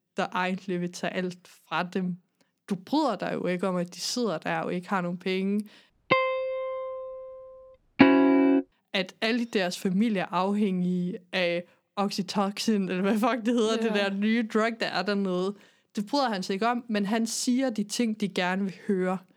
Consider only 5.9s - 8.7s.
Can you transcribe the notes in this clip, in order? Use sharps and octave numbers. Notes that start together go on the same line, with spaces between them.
C5
C#4 E4 F#4 C5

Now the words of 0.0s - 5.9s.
der egentlig vil tage alt fra dem. Du bryder dig jo ikke om, at de sidder der og ikke har nogen penge.